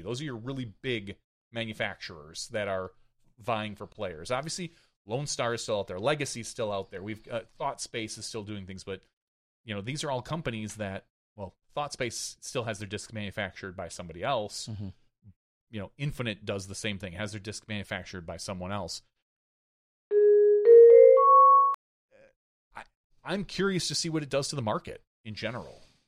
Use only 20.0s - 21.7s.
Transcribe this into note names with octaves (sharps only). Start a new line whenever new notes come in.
G#4
A#4
C5
C#6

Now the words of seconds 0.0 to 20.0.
Those are your really big manufacturers that are vying for players. Obviously, Lone Star is still out there. Legacy is still out there. We've got Thought Space is still doing things, but you know these are all companies that well, Thought Space still has their disc manufactured by somebody else. Mhm. You know, Infinite does the same thing, has their disc manufactured by someone else.